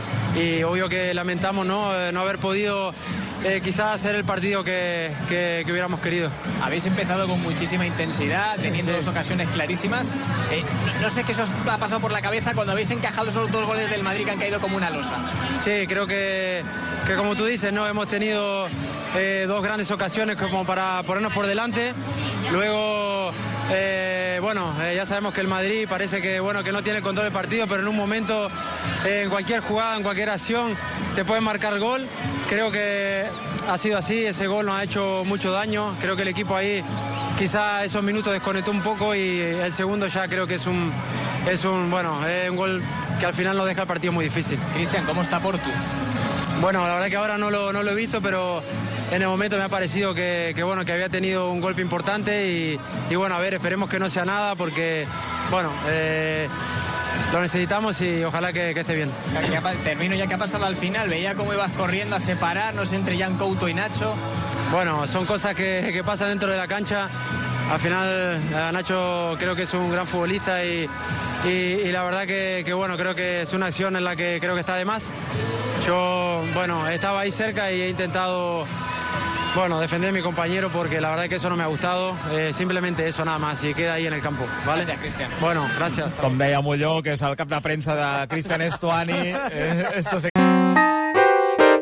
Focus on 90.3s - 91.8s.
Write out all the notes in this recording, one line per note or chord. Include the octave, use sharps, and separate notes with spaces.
F#3 C4
D#4 A5 D#6 A#6
F#4 G4 B4 C5 G5
D#4 G4 A4 A#4 C5 D5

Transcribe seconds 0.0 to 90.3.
y obvio que lamentamos no, no haber podido eh, quizás hacer el partido que, que, que hubiéramos querido. Habéis empezado con muchísima intensidad, teniendo Sí. dos ocasiones clarísimas. Eh, no, no sé qué eso os ha pasado por la cabeza cuando habéis encajado esos dos goles del Madrid que han caído como una losa. Sí, creo que, que como tú dices, no hemos tenido eh, dos grandes ocasiones como para ponernos por delante. Luego, eh, bueno, eh, ya sabemos que el Madrid parece que bueno que no tiene el control del partido, pero en un momento, eh, en cualquier jugada, en cualquier acción, te pueden marcar gol. Creo que ha sido así, ese gol nos ha hecho mucho daño. Creo que el equipo ahí quizá esos minutos desconectó un poco y el segundo ya creo que es un es un bueno un gol que al final nos deja el partido muy difícil. Cristian, ¿cómo está Portu? Bueno, la verdad que ahora no lo, no lo he visto, pero en el momento me ha parecido que, que, bueno, que había tenido un golpe importante y, y bueno, a ver, esperemos que no sea nada porque, bueno, eh, lo necesitamos y ojalá que, que esté bien. Termino ya que ha pasado al final. Veía cómo ibas corriendo a separarnos entre Jan Couto y Nacho. Bueno, son cosas que, que pasan dentro de la cancha. Al final, eh, Nacho creo que es un gran futbolista y, y- y la verdad que, que, bueno, creo que es una acción en la que creo que está de más. Yo, bueno, estaba ahí cerca y he intentado, bueno, defender a mi compañero porque la verdad que eso no me ha gustado. Eh, simplemente eso nada más y queda ahí en el campo, ¿vale? Gracias, Cristian. Bueno, gracias. Com deia Molló, que és el cap de premsa de Cristian Estuani, eh, esto se